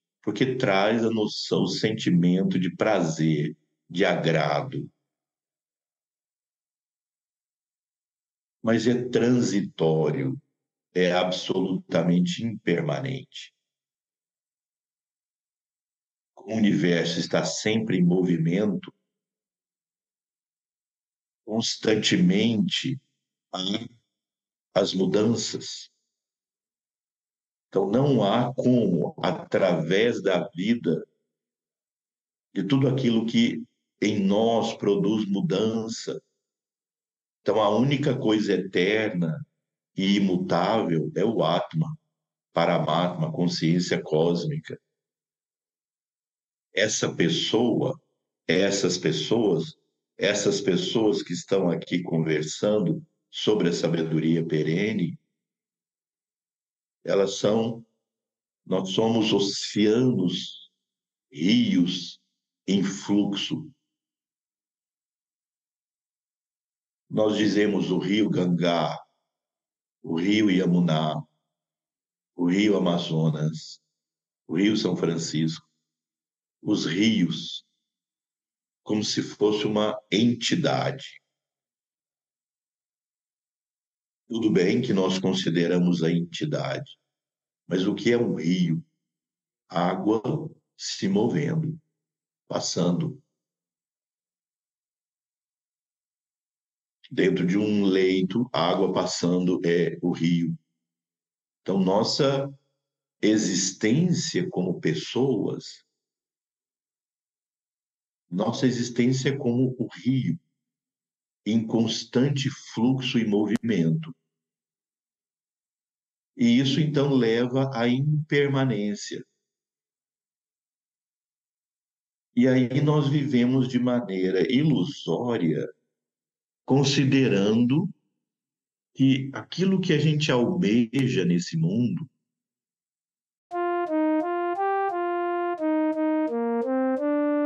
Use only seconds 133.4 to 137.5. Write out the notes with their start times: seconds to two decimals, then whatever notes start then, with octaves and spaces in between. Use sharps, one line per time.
133.53 F4
133.89 D#4
134.22 F4
134.57 G4
134.91 F4
135.60 D#4
135.95 D#4
136.30 A#3
136.64 C4
136.98 D4